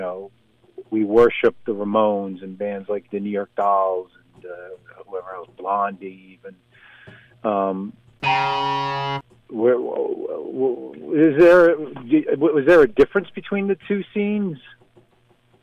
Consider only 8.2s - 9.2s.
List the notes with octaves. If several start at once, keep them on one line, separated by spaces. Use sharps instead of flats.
C#3 G5 A#5 D#7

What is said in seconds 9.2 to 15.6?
where is there was there a difference between the two scenes?